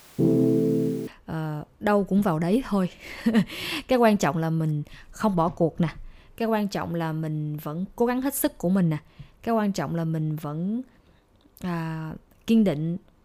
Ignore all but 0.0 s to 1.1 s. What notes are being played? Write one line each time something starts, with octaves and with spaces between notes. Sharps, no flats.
C3 E3 A3 E4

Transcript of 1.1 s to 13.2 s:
uh, đâu cũng vào đấy thôi. Cái quan trọng là mình không bỏ cuộc nè. Cái quan trọng là mình vẫn cố gắng hết sức của mình nè. Cái quan trọng là mình vẫn uh, kiên định